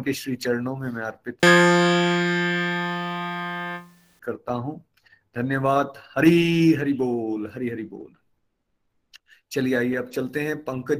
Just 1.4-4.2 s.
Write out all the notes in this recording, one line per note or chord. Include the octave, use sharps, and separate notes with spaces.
F3 G#6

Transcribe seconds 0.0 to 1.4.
के श्री चरणों में मैं अर्पित